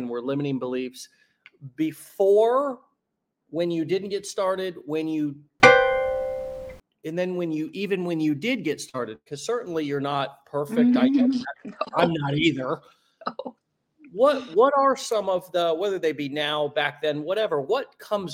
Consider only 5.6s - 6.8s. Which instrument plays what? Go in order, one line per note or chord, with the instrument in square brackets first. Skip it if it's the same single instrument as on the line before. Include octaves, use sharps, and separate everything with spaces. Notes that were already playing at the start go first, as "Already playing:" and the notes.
[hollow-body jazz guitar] B4 C5 D5 G5